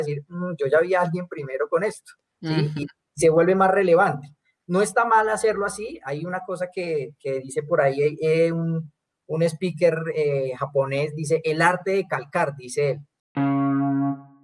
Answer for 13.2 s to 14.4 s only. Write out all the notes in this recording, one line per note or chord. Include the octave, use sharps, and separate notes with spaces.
C#3